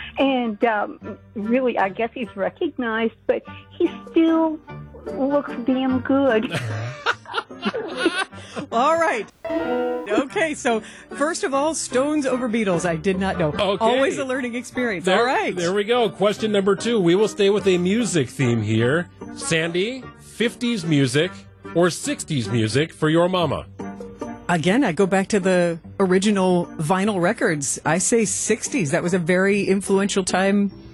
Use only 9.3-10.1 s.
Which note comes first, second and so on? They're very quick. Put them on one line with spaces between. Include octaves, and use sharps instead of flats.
E5 D#4 E4 A#4 B3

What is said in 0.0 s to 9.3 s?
And um, really, I guess he's recognized, but he still looks damn good. All right.